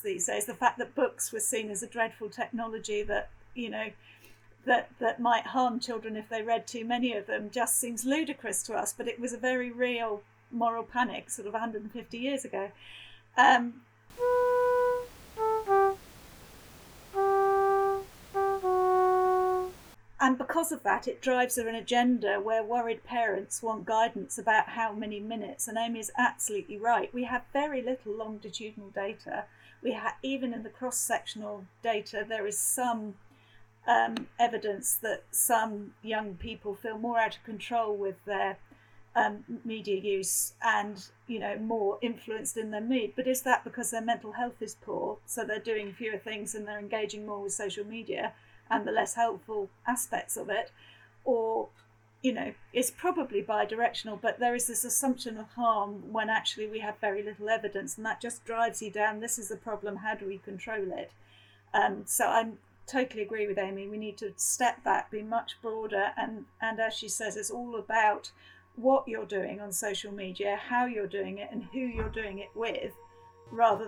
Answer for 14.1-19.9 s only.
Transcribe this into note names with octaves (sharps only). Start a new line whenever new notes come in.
B4
A4
G4
G4
G4
F#4